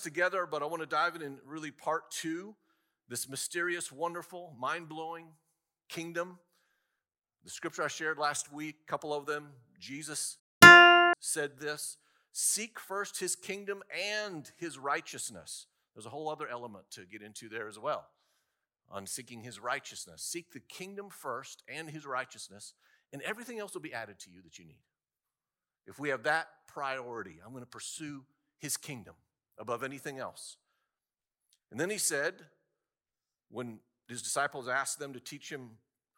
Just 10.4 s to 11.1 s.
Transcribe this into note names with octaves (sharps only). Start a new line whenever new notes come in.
F4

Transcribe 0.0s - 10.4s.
together, but I want to dive in in really part two this mysterious, wonderful, mind blowing kingdom. The scripture I shared last week, a couple of them, Jesus